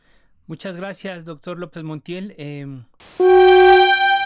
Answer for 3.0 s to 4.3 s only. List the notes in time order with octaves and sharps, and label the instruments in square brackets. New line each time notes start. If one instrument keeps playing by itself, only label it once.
[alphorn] F#4 [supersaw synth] G5